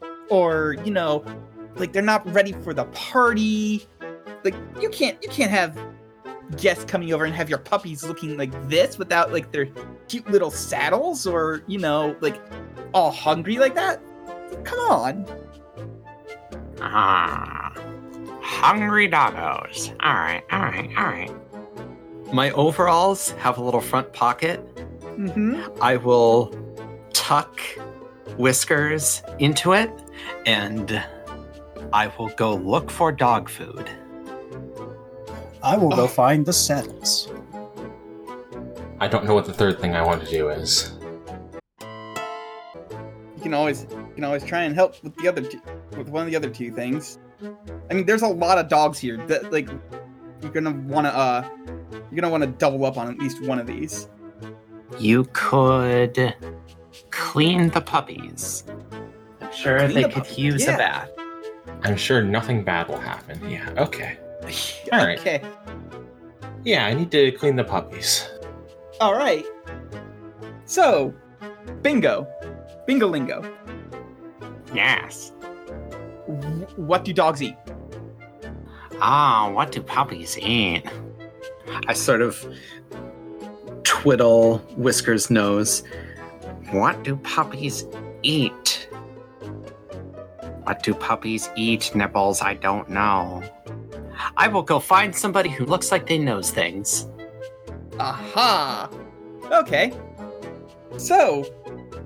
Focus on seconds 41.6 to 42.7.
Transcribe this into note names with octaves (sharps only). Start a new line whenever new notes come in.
A2 B5 C6
A4 E5 F5